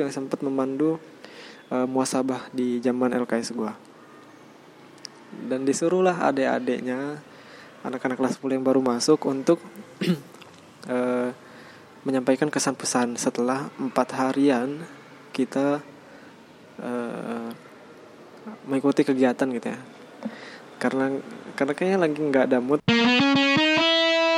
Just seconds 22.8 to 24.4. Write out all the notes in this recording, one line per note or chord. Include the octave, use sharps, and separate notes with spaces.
A#3
B3
C#4
C#4
D#4
E4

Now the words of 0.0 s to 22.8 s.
yang sempat memandu uh, muasabah di zaman LKS gua dan disuruhlah adik-adiknya anak-anak kelas 10 yang baru masuk untuk uh, menyampaikan kesan pesan setelah empat harian kita uh, mengikuti kegiatan gitu ya. Karena karena kayaknya lagi nggak ada mood